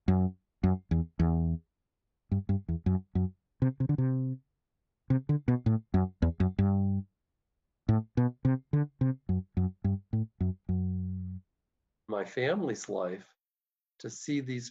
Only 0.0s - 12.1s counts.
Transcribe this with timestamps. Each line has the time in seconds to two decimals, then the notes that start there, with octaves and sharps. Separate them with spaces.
0.08 F#2
0.63 F#2
0.91 E2
1.19 E2
2.31 G2
2.49 G2
2.68 E2
2.86 F#2
3.15 F#2
3.62 C3
3.80 C3
3.89 D3
3.98 C3
5.10 C3
5.29 D3
5.48 B2
5.66 A2
5.94 F#2
6.22 E2
6.40 F#2
6.58 G2
7.89 A2
8.17 B2
8.45 C3
8.73 D3
9.01 C3
9.29 F#2
9.57 F#2
9.84 G2
10.13 A2
10.40 F#2
10.69 F#2